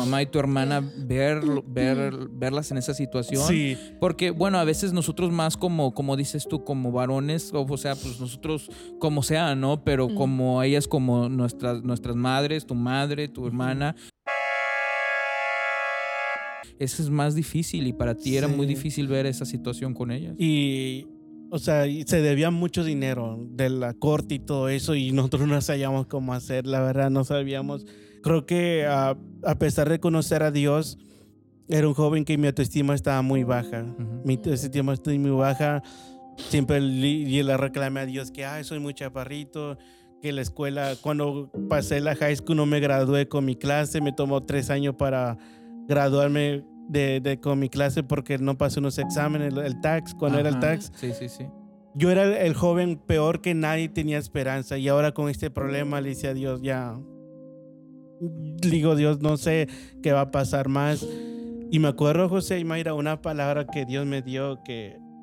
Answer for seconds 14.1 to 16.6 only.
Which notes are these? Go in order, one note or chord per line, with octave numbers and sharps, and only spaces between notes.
C#5 D5 E5 F5 G#5